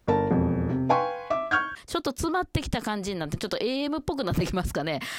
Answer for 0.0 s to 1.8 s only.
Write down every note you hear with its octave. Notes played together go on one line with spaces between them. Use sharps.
G1 A#4 A5
E1 F2
C3
B4 F5 G5 G#5 C6 C#6
E5 D6
C#6 F6 G6 G#6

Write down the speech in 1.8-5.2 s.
ちょっと詰まってきた感じになって、ちょっと AM っぽくなってきますかね。